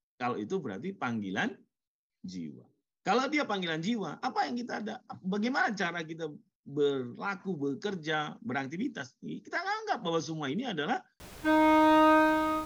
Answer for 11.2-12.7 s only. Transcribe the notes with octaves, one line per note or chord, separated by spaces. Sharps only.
D#4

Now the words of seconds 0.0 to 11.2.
Kalau itu berarti panggilan jiwa. Kalau dia panggilan jiwa, apa yang kita ada? Bagaimana cara kita berlaku, bekerja, beraktivitas? Kita anggap bahwa semua ini adalah